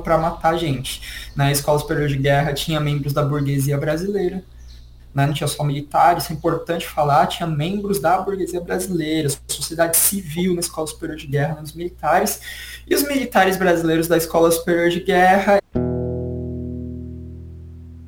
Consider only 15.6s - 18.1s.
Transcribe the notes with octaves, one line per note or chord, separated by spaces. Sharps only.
E2 B2 E3